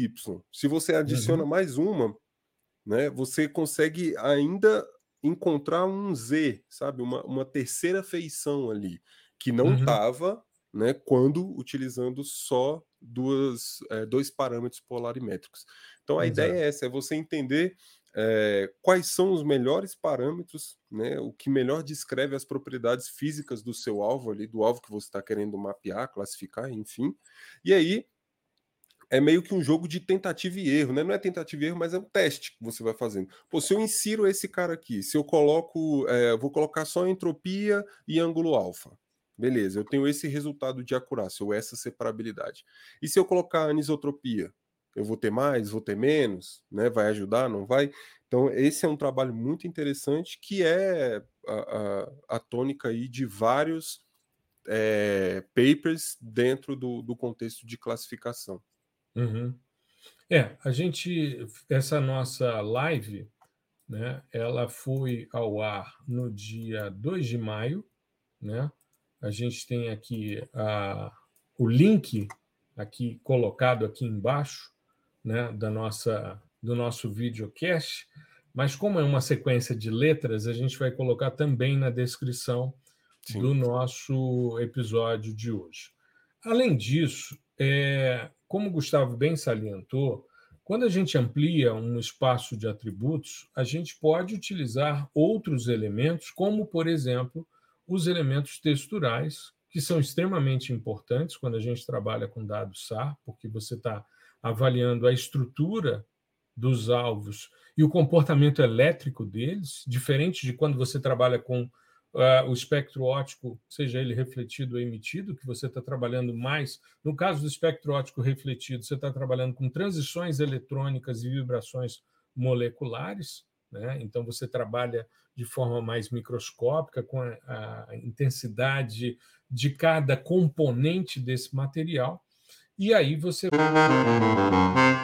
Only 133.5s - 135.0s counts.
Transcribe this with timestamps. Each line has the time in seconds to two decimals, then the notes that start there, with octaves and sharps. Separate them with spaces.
133.52 D3
133.57 D#3
133.73 D#3
133.89 C3
134.04 A#2
134.20 A2
134.35 G2
134.50 F#2
134.74 C3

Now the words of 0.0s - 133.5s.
y. Se você adiciona uhum. mais uma, né, você consegue ainda encontrar um z, sabe, uma, uma terceira feição ali, que não estava uhum. né, quando utilizando só duas, é, dois parâmetros polarimétricos. Então a Exato. ideia é essa, é você entender é, quais são os melhores parâmetros, né, o que melhor descreve as propriedades físicas do seu alvo ali, do alvo que você está querendo mapear, classificar, enfim. E aí é meio que um jogo de tentativa e erro, né? Não é tentativa e erro, mas é um teste que você vai fazendo. Pô, se eu insiro esse cara aqui, se eu coloco, é, vou colocar só entropia e ângulo alfa. Beleza, eu tenho esse resultado de acurácia, ou essa separabilidade. E se eu colocar anisotropia? Eu vou ter mais, vou ter menos, né? Vai ajudar, não vai? Então, esse é um trabalho muito interessante que é a, a, a tônica aí de vários é, papers dentro do, do, contexto de classificação. Uhum. É, a gente, essa nossa live, né, ela foi ao ar no dia 2 de maio, né? A gente tem aqui a, o link aqui colocado aqui embaixo, né, da nossa, do nosso videocast, mas como é uma sequência de letras, a gente vai colocar também na descrição Sim. do nosso episódio de hoje. Além disso, é, como o Gustavo bem salientou, quando a gente amplia um espaço de atributos, a gente pode utilizar outros elementos, como, por exemplo, os elementos texturais, que são extremamente importantes quando a gente trabalha com dados SAR, porque você está avaliando a estrutura dos alvos e o comportamento elétrico deles, diferente de quando você trabalha com uh, o espectro óptico, seja ele refletido ou emitido, que você está trabalhando mais. No caso do espectro óptico refletido, você está trabalhando com transições eletrônicas e vibrações moleculares, né? então você trabalha de forma mais microscópica, com a, a intensidade de cada componente desse material. E aí você